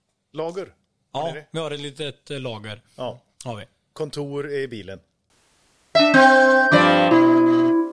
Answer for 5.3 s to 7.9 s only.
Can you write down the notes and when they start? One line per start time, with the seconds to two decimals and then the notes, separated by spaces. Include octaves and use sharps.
5.95 D4 E5
6.14 C4 G6
6.72 G2 F3 D5
7.11 B2 E4